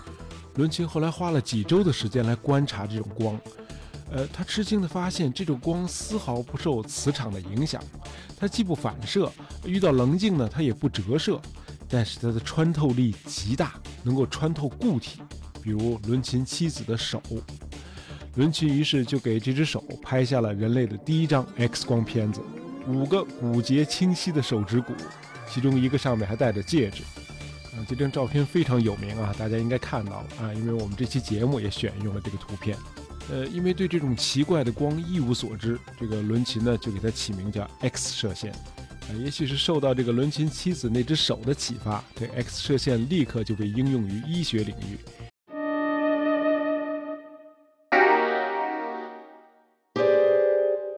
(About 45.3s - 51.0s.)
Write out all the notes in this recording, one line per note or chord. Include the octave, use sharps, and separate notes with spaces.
D4 D#5
A#3 C#4 D#4 F#4 G4 A#4
G4 G#4 B4 C5 D5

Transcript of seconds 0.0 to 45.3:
伦琴后来花了几周的时间来观察这种光，呃，他吃惊地发现，这种光丝毫不受磁场的影响，它既不反射，遇到棱镜呢，它也不折射，但是它的穿透力极大，能够穿透固体，比如伦琴妻子的手。伦琴于是就给这只手拍下了人类的第一张 X 光片子，五个骨节清晰的手指骨。其中一个上面还戴着戒指，啊，这张照片非常有名啊，大家应该看到了啊，因为我们这期节目也选用了这个图片。呃，因为对这种奇怪的光一无所知，这个伦琴呢就给它起名叫 X 射线。啊，也许是受到这个伦琴妻子那只手的启发，这 X 射线立刻就被应用于医学领域。